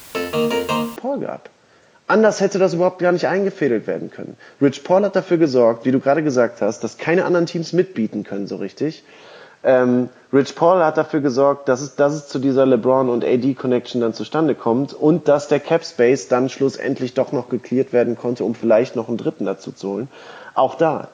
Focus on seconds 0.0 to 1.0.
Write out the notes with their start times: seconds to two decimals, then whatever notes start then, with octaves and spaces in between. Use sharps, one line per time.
0.15 F2 A4
0.33 D#3 A#3
0.51 F2 A#4
0.69 D#3 A#3 C5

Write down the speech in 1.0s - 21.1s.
Paul gab. Anders hätte das überhaupt gar nicht eingefädelt werden können. Rich Paul hat dafür gesorgt, wie du gerade gesagt hast, dass keine anderen Teams mitbieten können so richtig. Ähm, Rich Paul hat dafür gesorgt, dass es, dass es zu dieser LeBron und AD Connection dann zustande kommt und dass der Cap Space dann schlussendlich doch noch geklärt werden konnte, um vielleicht noch einen dritten dazu zu holen. Auch da,